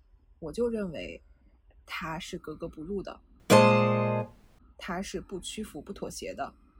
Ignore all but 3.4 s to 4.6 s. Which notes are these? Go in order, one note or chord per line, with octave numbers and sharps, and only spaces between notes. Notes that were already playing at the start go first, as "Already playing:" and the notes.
A#2 G#3 C5 D#5 A5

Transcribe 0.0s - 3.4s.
我就认为他是格格不入的，